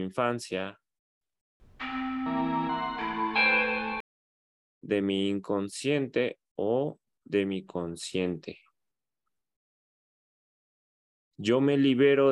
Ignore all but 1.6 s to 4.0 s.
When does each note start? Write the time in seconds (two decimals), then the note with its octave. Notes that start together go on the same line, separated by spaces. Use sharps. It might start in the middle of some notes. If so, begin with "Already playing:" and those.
1.80 C4
2.26 E3 A#3
2.69 F#5 C6
2.99 A3 E4
3.36 B4 C5 G5 G#5